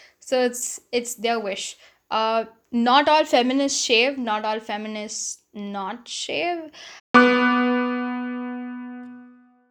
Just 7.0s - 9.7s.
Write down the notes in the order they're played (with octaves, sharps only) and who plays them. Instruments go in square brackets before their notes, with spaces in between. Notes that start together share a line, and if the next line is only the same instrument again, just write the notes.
[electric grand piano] B3 D6 F#6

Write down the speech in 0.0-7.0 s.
So it's it's their wish. Uh not all feminists shave not all feminists not shave.